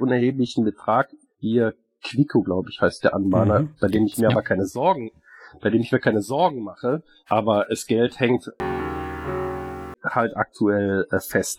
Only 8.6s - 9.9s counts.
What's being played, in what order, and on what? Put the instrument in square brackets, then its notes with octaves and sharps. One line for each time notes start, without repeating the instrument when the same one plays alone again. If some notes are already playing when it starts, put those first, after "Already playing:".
Already playing: [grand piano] D#2 C#3 F#3
D#2
C#3 F#3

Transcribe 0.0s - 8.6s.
unerheblichen Betrag hier Quico, glaube ich, heißt der Anbahner, mhm. bei dem ich mir ja. aber keine Sorgen, bei dem ich mir keine Sorgen mache, aber das Geld hängt